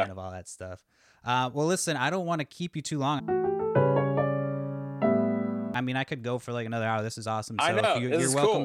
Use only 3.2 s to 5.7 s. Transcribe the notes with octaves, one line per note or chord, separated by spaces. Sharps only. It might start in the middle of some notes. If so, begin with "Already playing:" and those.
Already playing: E3 A3
F#4
G4
A4
C#3 G3 C#4 B4
C#5
D5
A2 G3 B3 E5